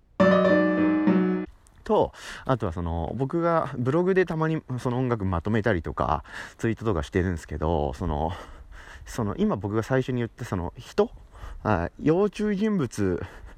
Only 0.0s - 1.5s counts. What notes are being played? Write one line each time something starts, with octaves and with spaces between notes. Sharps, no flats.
F#3 D5
D#5
G#2 D5
G#2
F#3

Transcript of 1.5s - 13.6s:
と、あとはその、僕がブログでたまにその音楽まとめたりとか、ツイートとかしてるんですけど、その、その、今僕が最初に言ったその人要注意人物